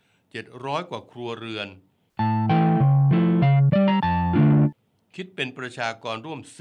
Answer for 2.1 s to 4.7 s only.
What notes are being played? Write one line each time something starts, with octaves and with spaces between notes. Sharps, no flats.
A2 A5
E3 A3 E4 G5
C#3
F3 A3 E4
C#3 F5
E3 G3 D5
A#5
F2 A5
D3 A3 D4 F4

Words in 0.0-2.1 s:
เจ็ดร้อยกว่าครัวเรือน